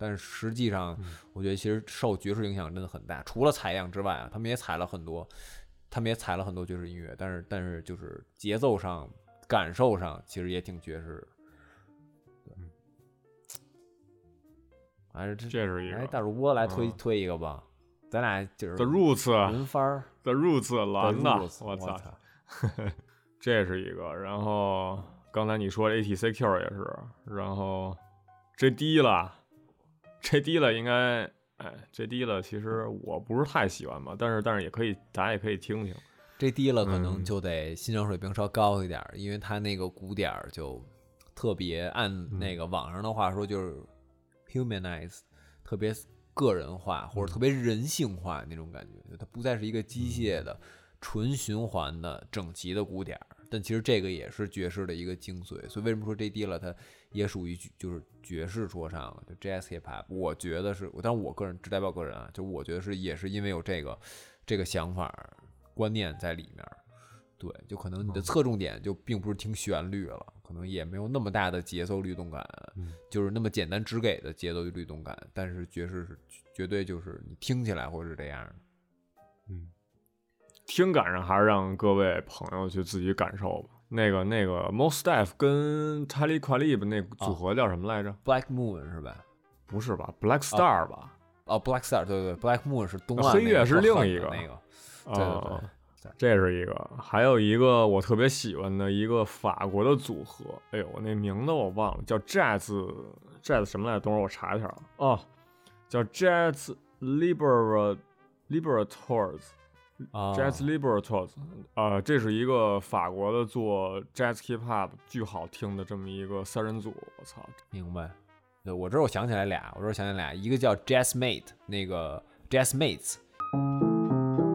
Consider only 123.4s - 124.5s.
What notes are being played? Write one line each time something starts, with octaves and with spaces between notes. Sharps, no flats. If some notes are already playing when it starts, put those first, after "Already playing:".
Already playing: D#6
C#3
E3 A3
C3
E3 G3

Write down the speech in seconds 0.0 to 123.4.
但是实际上，我觉得其实受爵士影响真的很大。除了采样之外啊，他们也采了很多，他们也采了很多爵士音乐，但是但是就是节奏上、感受上，其实也挺爵士。对，还是这这是一个。哎，大主播来推推一个吧，咱俩就是 The Roots，轮番儿 The Roots 蓝的，我我操，这是一个。然后刚才你说 ATCQ 也是，然后 这低了，这低了应该，哎，这低了其实我不是太喜欢吧，但是但是也可以，大家也可以听听。这低了可能就得欣赏水平稍高一点，因为它那个鼓点儿就特别按那个网上的话说就是 humanize，特别个人化或者特别人性化那种感觉，它不再是一个机械的、纯循环的、整齐的鼓点儿。但其实这个也是爵士的一个精髓，所以为什么说这低了它 也属于就是爵士说唱，就 jazz hip hop，我觉得是，但是我个人只代表个人啊，就我觉得是也是因为有这个 这个想法。观念在里面，对，就可能你的侧重点就并不是听旋律了，可能也没有那么大的节奏律动感，就是那么简单只给的节奏律动感。但是爵士是绝对就是你听起来会是这样的，嗯，听感上还是让各位朋友去自己感受吧。那个那个 Mostaf 跟 Tali Qualib 那组合叫什么来着？Black Moon 是吧？不是吧？Black Star 吧？哦，Black Star，对对，Black Moon 是东岸黑月是另一个那个。对对对，这是一个，还有一个我特别喜欢的一个法国的组合。哎呦，我那名字我忘了，叫 Jazz Jazz 什么来着？等会儿我查一下啊。哦，叫 Jazz Libera Liberators，Jazz Liberators。啊，这是一个法国的做 Jazz Hip Hop 巨好听的这么一个三人组。我操，明白。对，我这我想起来俩，我这想起来俩，一个叫 Jazz Mate，那个 Jazz Mates。